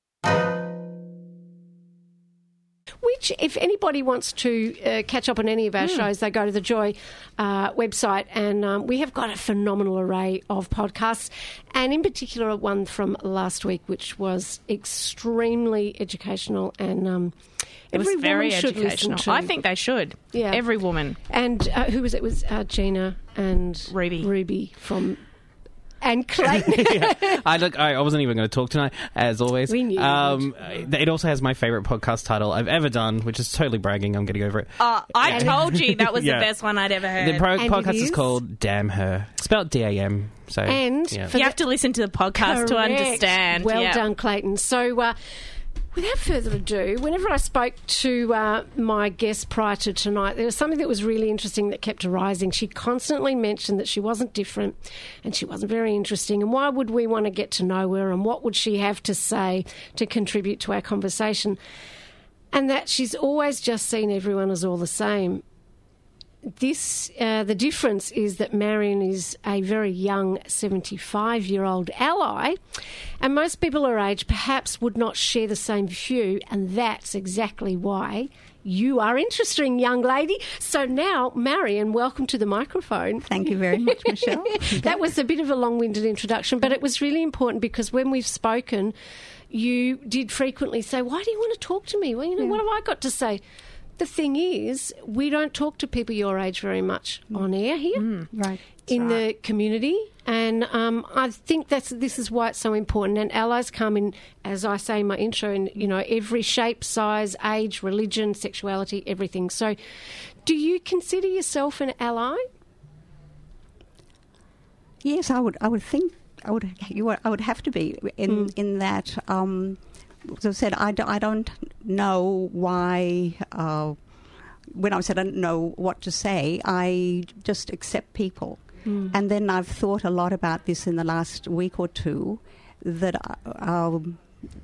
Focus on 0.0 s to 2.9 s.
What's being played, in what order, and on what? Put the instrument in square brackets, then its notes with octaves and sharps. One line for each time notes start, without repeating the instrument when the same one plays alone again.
[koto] F3 D#4 B4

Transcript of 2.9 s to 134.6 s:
Which, if anybody wants to uh, catch up on any of our Hmm. shows, they go to the Joy uh, website, and um, we have got a phenomenal array of podcasts, and in particular one from last week, which was extremely educational and. Um, it was every very woman should listen educational. to. I think they should. Yeah. Every woman. And uh, who was it? it was uh, Gina and Ruby. Ruby from. And Clayton. I look. I I wasn't even going to talk tonight, as always. We knew Um, it also has my favorite podcast title I've ever done, which is totally bragging. I'm getting over it. Uh, I And- told you that was Yeah. the best one I'd ever heard. the pro- podcast is is? called "Damn Her," spelled D A M. So And yeah. for you have to listen to the podcast to understand. Well Yeah. done, Clayton. So, uh, without further ado, whenever I spoke to uh, my guest prior to tonight, there was something that was really interesting that kept arising. She constantly mentioned that she wasn't different and she wasn't very interesting. And why would we want to get to know her? And what would she have to say to contribute to our conversation? And that she's always just seen everyone as all the same this uh, the difference is that Marion is a very young 75 year old ally, and most people her age perhaps would not share the same view, and that's exactly why you are interesting, young lady. So now, Marion, welcome to the microphone. Thank you very much, Michelle. that was a bit of a long winded introduction, but it was really important because when we've spoken, you did frequently say, Why do you want to talk to me? Well, you know, what have I got to say? The thing is, we don't talk to people your age very much on air here Right. in the community, and um, I think that's this is why it's so important. And allies come in, as I say in my intro, in you know every shape, size, age, religion, sexuality, everything. So, do you consider yourself an ally? Yes, I would. I would think. I would. You. would- I would have to be in in that. Um, I said, I, do, I don't know why. Uh, when I said I don't know what to say, I just accept people. And then I've thought a lot about this in the last week or two. That I'll